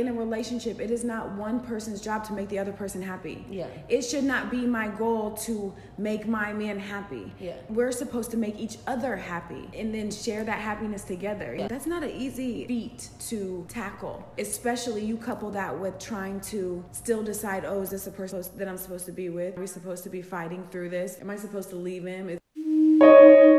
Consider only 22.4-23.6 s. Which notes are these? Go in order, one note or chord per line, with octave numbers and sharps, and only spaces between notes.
D#4
C#5 D#5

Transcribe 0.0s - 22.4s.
In a relationship, it is not one person's job to make the other person happy. Yeah. It should not be my goal to make my man happy. Yeah. We're supposed to make each other happy and then share that happiness together. Yeah. That's not an easy feat to tackle, especially you couple that with trying to still decide, oh, is this a person that I'm supposed to be with? Are we supposed to be fighting through this? Am I supposed to leave him?